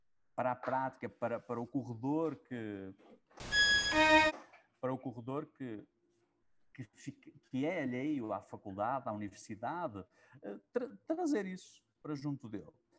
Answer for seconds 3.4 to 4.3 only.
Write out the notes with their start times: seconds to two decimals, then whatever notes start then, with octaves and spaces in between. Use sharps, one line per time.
3.53 G#6
3.95 D#4